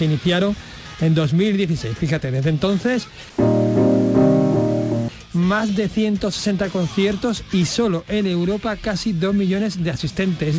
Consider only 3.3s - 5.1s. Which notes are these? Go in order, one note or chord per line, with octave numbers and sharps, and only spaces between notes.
A#2 G3 D#4
A#2 G3 C4 D#4
C3 D#3 G3 D#4
A#2 G3 D#4
A#2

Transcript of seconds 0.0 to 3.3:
iniciaron en 2016. Fíjate, desde entonces